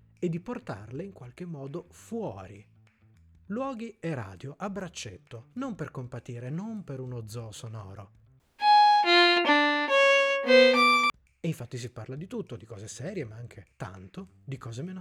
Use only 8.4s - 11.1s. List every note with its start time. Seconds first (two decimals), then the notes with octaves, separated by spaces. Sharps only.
8.61 G#5
9.05 F4
9.47 D4
9.90 C#5
10.44 B3 C5
10.76 D6